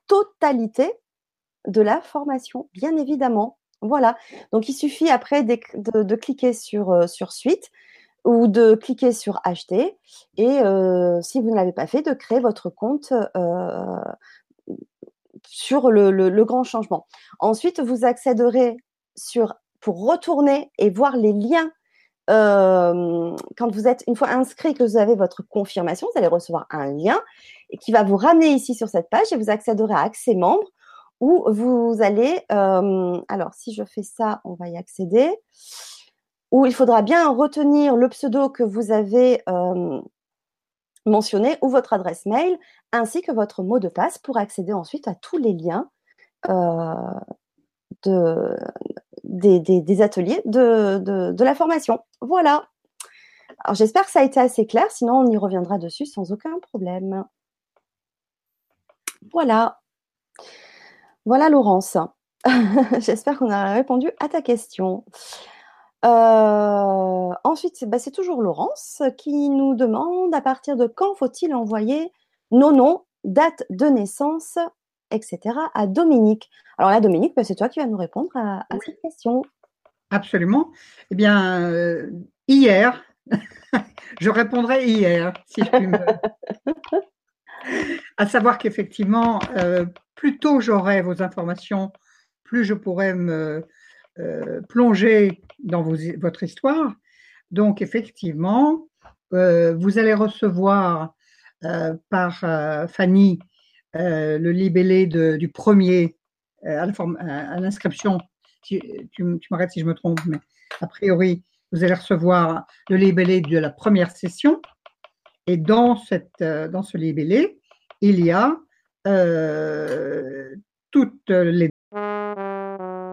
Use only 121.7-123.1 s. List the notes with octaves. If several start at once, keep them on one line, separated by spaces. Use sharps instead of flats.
G#3
G3
F#3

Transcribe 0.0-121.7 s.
totalité de la formation, bien évidemment. Voilà. Donc il suffit après de, cliquer sur, sur suite ou de cliquer sur acheter et si vous ne l'avez pas fait, de créer votre compte sur le, grand changement. Ensuite, vous accéderez sur pour retourner et voir les liens quand vous êtes une fois inscrit que vous avez votre confirmation, vous allez recevoir un lien qui va vous ramener ici sur cette page et vous accéderez à accès membre où vous allez, alors si je fais ça, on va y accéder, où il faudra bien retenir le pseudo que vous avez mentionné ou votre adresse mail ainsi que votre mot de passe pour accéder ensuite à tous les liens de, des, ateliers de, de, la formation. Voilà. Alors j'espère que ça a été assez clair, sinon on y reviendra dessus sans aucun problème. Voilà. Voilà Laurence. j'espère qu'on a répondu à ta question. Euh, ensuite, bah, c'est toujours Laurence qui nous demande à partir de quand faut-il envoyer nos noms, date de naissance etc., à Dominique. Alors là, Dominique, bah, c'est toi qui vas nous répondre à, cette question. Absolument. Eh bien, euh, hier, je répondrai hier, si je puis me... à savoir qu'effectivement, euh, plus tôt j'aurai vos informations, plus je pourrai me euh, plonger dans votre histoire. Donc, effectivement, vous allez recevoir par Fanny euh, le libellé du premier euh, à l'inscription. Tu, tu, m'arrêtes si je me trompe, mais a priori, vous allez recevoir le libellé de la première session. Et dans, cette, euh, dans ce libellé, il y a toutes les